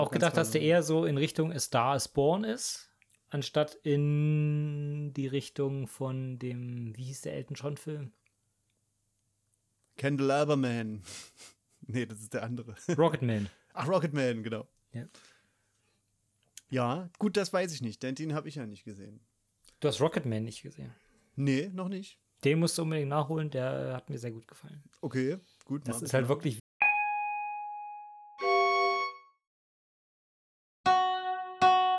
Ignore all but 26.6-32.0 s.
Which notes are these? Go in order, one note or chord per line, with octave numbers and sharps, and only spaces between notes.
G#5
G4 B4 F5 C#6
F#4
F#4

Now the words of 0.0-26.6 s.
auch gedacht, dass der eher so in Richtung A Star is Born ist, anstatt in die Richtung von dem, wie hieß der Elton John Film? Candelabra Man. nee, das ist der andere. Rocketman. Ach, Rocketman, genau. Ja. Ja, gut, das weiß ich nicht, denn den habe ich ja nicht gesehen. Du hast Rocketman nicht gesehen. Nee, noch nicht. Den musst du unbedingt nachholen, der hat mir sehr gut gefallen. Okay, gut. Das ist halt wirklich